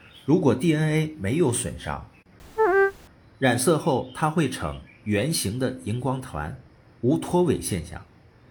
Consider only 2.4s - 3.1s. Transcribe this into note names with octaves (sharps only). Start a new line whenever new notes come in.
A4
F4
G4